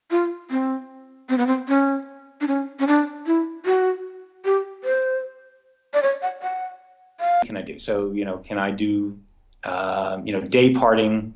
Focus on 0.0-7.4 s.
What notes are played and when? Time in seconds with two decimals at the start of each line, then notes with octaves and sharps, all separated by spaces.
0.11 F4
0.51 C4
1.29 C4
1.38 B3
1.47 C4
1.68 C#4
2.41 D4
2.48 C#4
2.79 C#4
2.87 D4
3.26 E4
3.66 F#4
4.45 G4
4.84 C5
5.94 D5
6.02 C#5
6.22 F#5
6.42 F#5
7.20 F5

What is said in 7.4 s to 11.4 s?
can I do? So, you know, can I do, uh, you know, day parting